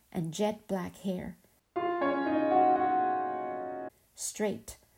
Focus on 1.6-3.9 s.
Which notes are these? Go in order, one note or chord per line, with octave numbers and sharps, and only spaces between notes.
F4 F5
C#4 C#5
D#4 D#5
F#4 F#5
F#4 F#5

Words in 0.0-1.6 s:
and jet black hair,